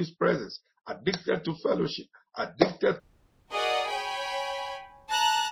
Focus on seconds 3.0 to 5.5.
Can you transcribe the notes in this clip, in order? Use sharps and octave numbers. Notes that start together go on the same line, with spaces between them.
F#4 G#4 A#4 D5 D#5 F#5
C#5 G5 G#5 B5
A5 A#5 F#6